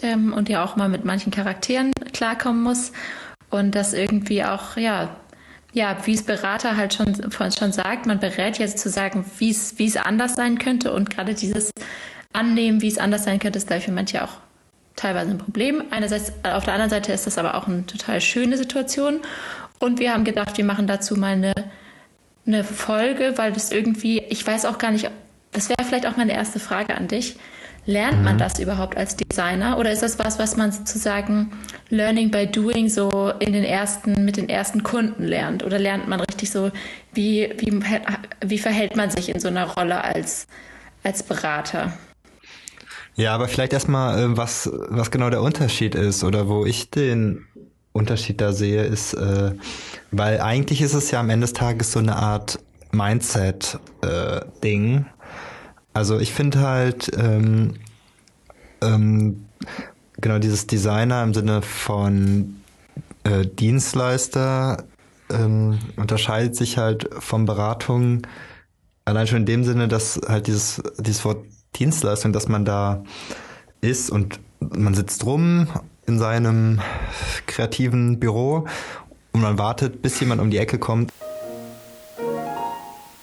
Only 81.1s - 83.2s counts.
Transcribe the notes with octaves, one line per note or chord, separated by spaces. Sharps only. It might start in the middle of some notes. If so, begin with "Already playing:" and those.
D#5
A#2 A#3
D#3 A#3 A#4
C#5
F5
G#5
A#5